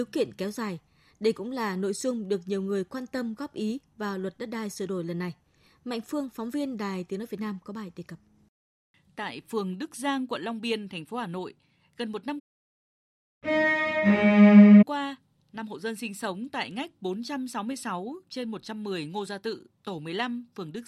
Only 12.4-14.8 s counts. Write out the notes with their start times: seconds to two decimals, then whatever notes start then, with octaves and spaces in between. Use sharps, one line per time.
13.46 D#4
14.04 G#3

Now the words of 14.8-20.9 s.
qua, năm hộ dân sinh sống tại ngách 466 trên 110 Ngô Gia Tự, tổ 15, phường Đức